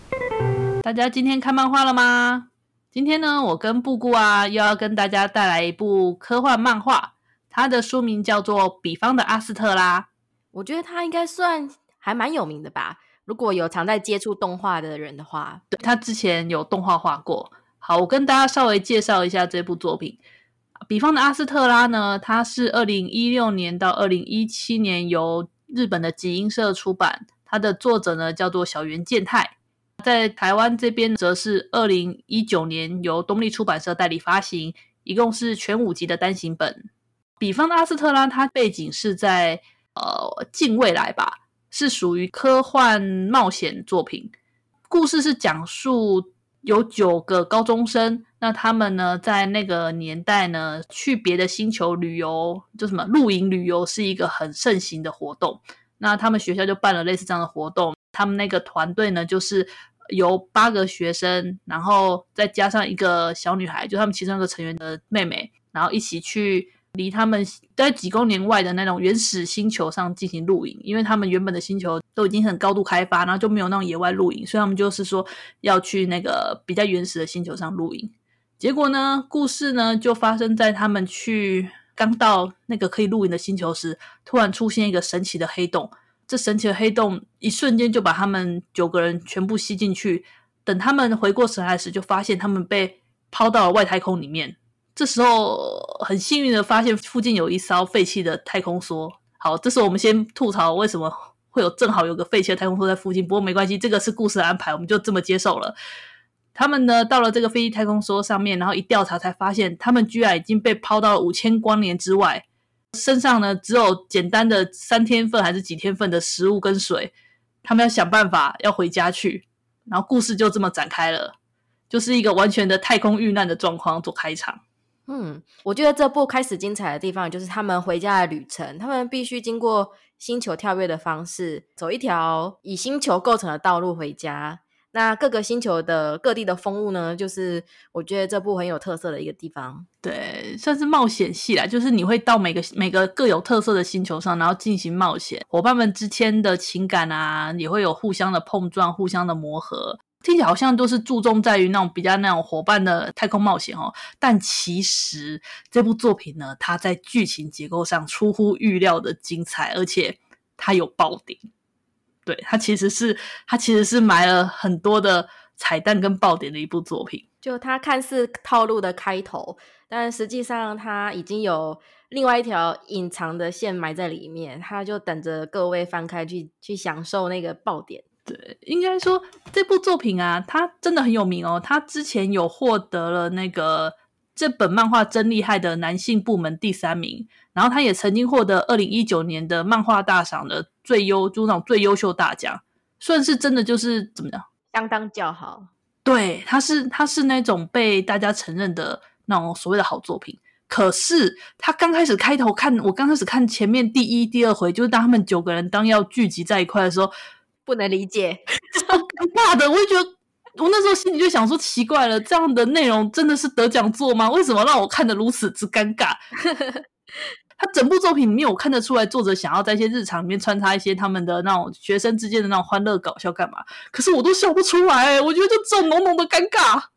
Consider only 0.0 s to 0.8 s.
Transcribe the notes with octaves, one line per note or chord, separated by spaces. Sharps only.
C5
B4
A4
B2 G4
B2